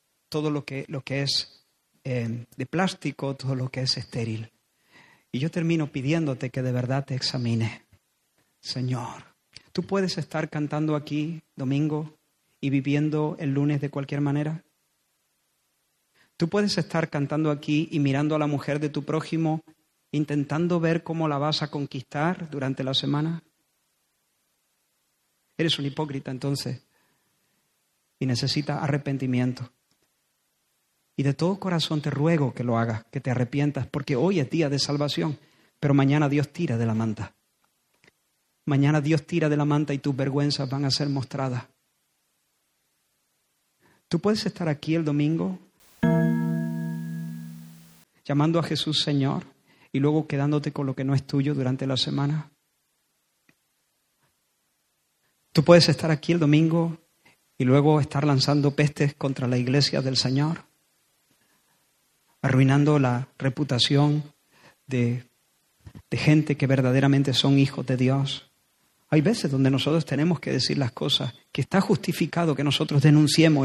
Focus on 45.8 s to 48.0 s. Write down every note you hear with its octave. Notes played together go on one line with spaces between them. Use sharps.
E3 A#3 G#6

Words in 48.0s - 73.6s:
llamando a Jesús Señor y luego quedándote con lo que no es tuyo durante la semana. Tú puedes estar aquí el domingo y luego estar lanzando pestes contra la iglesia del Señor arruinando la reputación de, gente que verdaderamente son hijos de Dios. Hay veces donde nosotros tenemos que decir las cosas, que está justificado que nosotros denunciemos